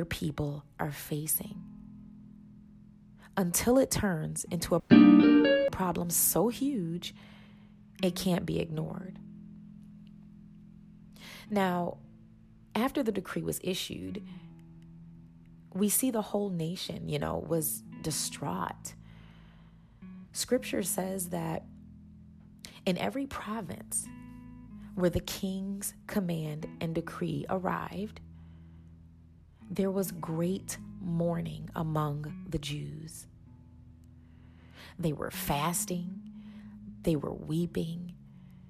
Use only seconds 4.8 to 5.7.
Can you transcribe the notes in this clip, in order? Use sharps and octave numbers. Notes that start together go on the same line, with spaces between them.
G3 A#3 D4 D#4
D4 G4 A#4
C#5